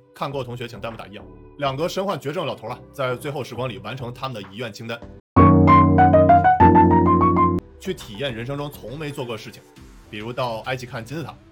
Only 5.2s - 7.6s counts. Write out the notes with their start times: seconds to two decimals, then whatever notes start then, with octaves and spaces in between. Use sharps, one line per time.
5.36 F#2 D#3 A#3 C#6
5.67 C6
5.98 F#5
6.13 D#5
6.29 F5
6.44 F#5
6.60 F#2 F3 A#3 D#4 A5
6.75 A5
6.91 A#5
7.06 C6
7.21 C#6
7.36 C6